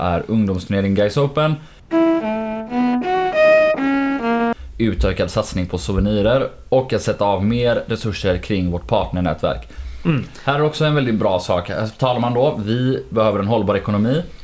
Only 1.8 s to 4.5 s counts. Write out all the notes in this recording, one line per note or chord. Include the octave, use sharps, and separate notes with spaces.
E4
A3
B3
F#4
D#5
C#4
A#3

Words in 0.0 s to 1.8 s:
är ungdomsturnering Guys Open,